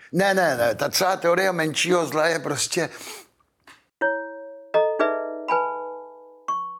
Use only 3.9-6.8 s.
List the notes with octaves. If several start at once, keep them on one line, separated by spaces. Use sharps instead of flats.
E4 C#5
A4 D#5 A#5
D#4 G#4 B4 D5 E5
B4 G#5 A5 B5
C#6